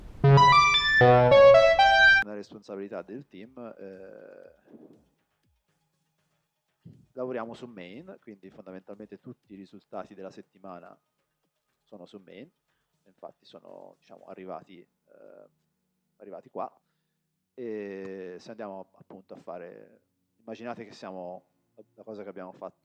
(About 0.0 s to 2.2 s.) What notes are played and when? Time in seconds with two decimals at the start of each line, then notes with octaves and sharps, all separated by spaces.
0.24 C#3
0.37 B5
0.52 D6
0.74 A6
1.01 B2
1.31 C#5
1.54 E5
1.79 G5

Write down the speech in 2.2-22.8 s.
una responsabilità del team. eh, lavoriamo su main, quindi fondamentalmente tutti i risultati della settimana sono su main, infatti sono diciamo, arrivati, eh, arrivati qua. E se andiamo appunto a fare, immaginate che siamo la cosa che abbiamo fatto,